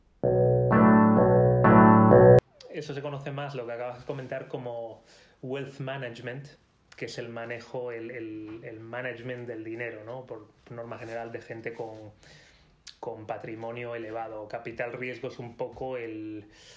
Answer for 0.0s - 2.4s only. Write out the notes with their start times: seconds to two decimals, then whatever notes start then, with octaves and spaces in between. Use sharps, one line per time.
0.24 B1
0.71 A2 F#3 A3 D4
1.17 B1
1.64 A2 F#3 A3 D4
2.11 B1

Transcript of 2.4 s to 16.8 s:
eso se conoce más, lo que acabas de comentar, como wealth management, que es el manejo, el, el, management del dinero, ¿no? Por norma general de gente con, con patrimonio elevado. Capital riesgo es un poco el,